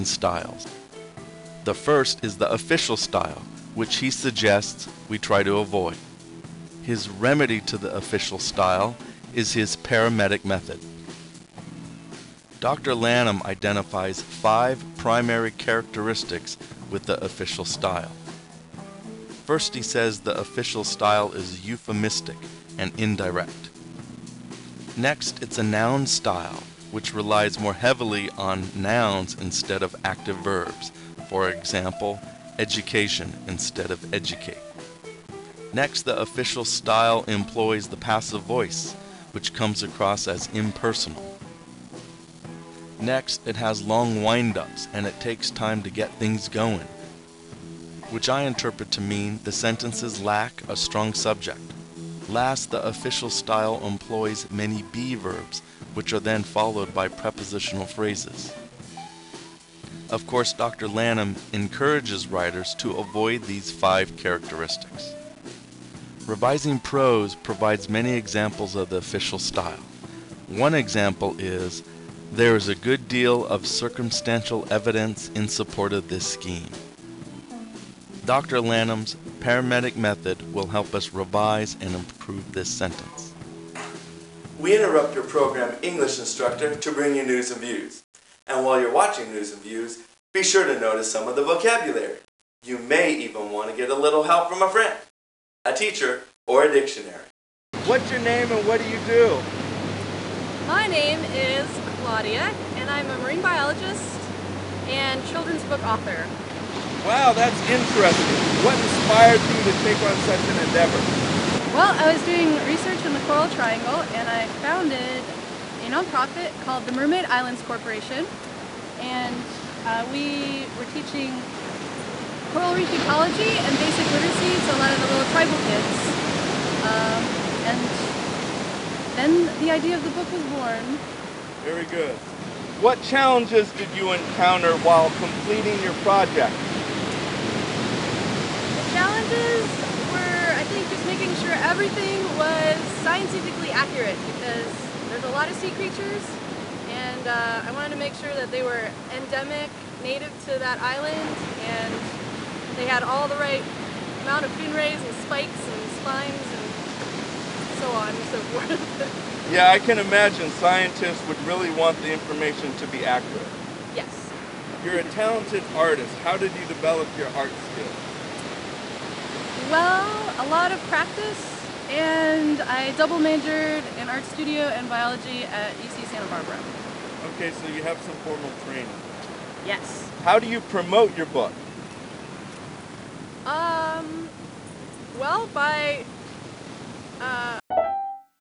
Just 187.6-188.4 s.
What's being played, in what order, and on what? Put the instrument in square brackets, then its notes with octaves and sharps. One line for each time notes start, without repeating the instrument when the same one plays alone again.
[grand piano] F#5
E5
G5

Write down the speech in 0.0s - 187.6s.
styles. The first is the official style, which he suggests we try to avoid. His remedy to the official style is his paramedic method. Dr. Lanham identifies five primary characteristics with the official style. First, he says the official style is euphemistic and indirect. Next, it's a noun style, which relies more heavily on nouns instead of active verbs. For example, education instead of educate. Next, the official style employs the passive voice, which comes across as impersonal. Next, it has long wind-ups and it takes time to get things going, which I interpret to mean the sentences lack a strong subject. Last, the official style employs many be verbs, which are then followed by prepositional phrases. Of course, Dr. Lanham encourages writers to avoid these five characteristics. Revising Prose provides many examples of the official style. One example is, there is a good deal of circumstantial evidence in support of this scheme. Dr. Lanham's paramedic method will help us revise and improve this sentence. We interrupt your program English Instructor to bring you news and views. And while you're watching news and views, be sure to notice some of the vocabulary. You may even want to get a little help from a friend, a teacher, or a dictionary. What's your name and what do you do? My name is Claudia, and I'm a marine biologist and children's book author. Wow, that's interesting. What inspired you to take on such an endeavor? Well, I was doing research in the Coral Triangle, and I founded a nonprofit called the Mermaid Islands Corporation, and uh, we were teaching coral reef ecology and basic literacy to a lot of the little tribal kids. Um, and then the idea of the book was born. Very good. What challenges did you encounter while completing your project? The challenges were, I think, just making sure everything was scientifically accurate because there's a lot of sea creatures and uh, I wanted to make sure that they were endemic, native to that island, and they had all the right amount of fin rays and spikes and spines and so on and so forth. yeah, I can imagine scientists would really want the information to be accurate. Yes. You're a talented artist. How did you develop your art skills? Well, a lot of practice, and I double majored in art studio and biology at UC Santa Barbara. Okay, so you have some formal training. Yes. How do you promote your book? Um, well, by uh,